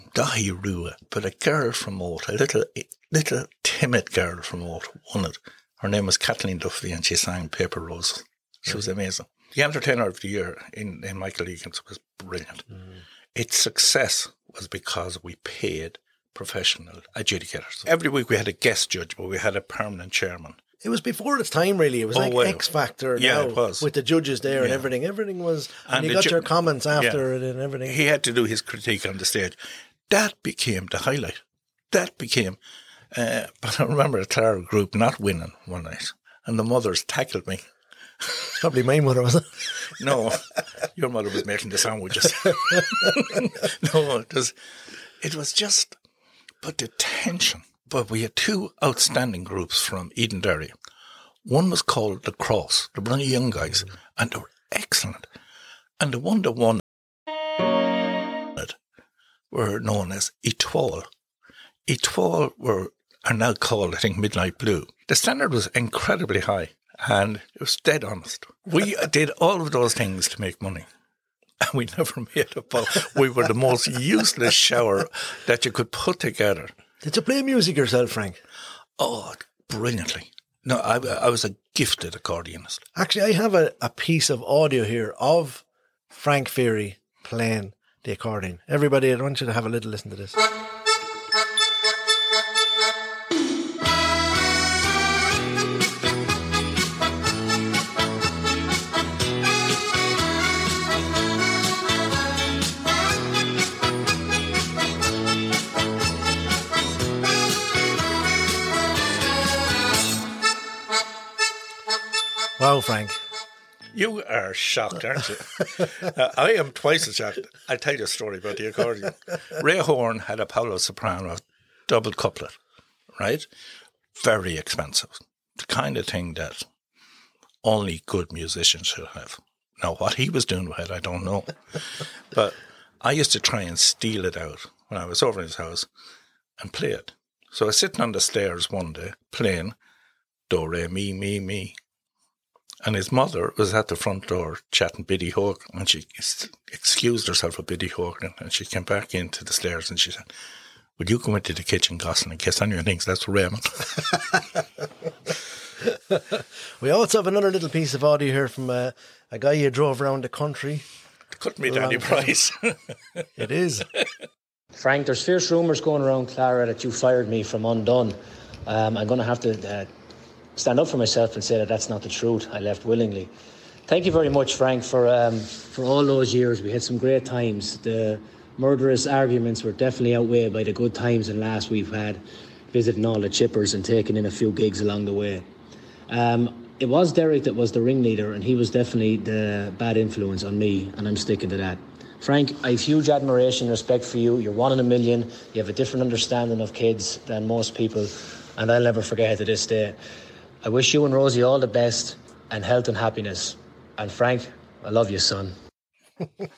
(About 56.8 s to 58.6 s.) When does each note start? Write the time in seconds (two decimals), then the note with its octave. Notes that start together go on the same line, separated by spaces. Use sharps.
57.27 D#4
57.59 F#3 A#3 C#4